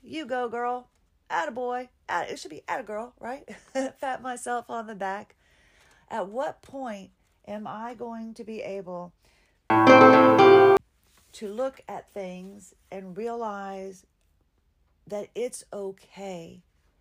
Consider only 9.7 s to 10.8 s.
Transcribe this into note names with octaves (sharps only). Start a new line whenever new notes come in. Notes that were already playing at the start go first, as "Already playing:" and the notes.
Already playing: A2
C4 C5
A4
A2
F3 G4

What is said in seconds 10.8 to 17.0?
to look at things and realize that it's okay